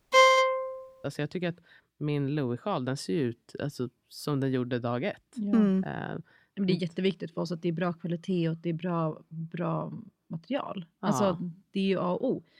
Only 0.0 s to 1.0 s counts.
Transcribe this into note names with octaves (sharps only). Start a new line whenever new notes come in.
C5